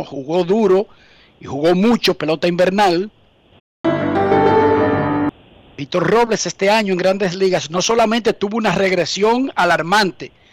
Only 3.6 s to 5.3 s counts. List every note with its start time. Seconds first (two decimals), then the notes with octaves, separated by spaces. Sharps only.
3.84 G1 E4
4.01 G2
4.15 G2 G4
4.31 G1 A4
4.46 A1 A4
4.62 G2
4.77 A1
4.93 D3